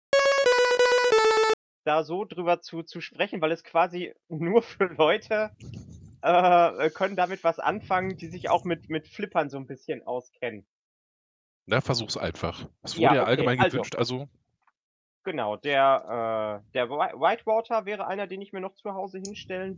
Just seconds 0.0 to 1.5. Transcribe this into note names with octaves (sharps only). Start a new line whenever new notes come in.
C#5
B4
B4
A4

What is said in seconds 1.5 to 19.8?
da so drüber zu zu sprechen, weil es quasi nur für Leute äh, äh, können damit was anfangen, die sich auch mit mit Flippern so 'n bisschen auskennen. Na, versuch's einfach. Es wurde Ja, ja okay, allgemein also gewünscht, also Genau, der, äh der Whi Whitewater wäre einer, den ich mir noch zu Hause hinstellen